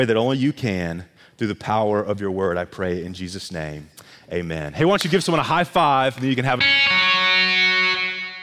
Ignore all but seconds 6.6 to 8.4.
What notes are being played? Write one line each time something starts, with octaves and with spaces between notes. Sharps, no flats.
C#4
F#4 C#5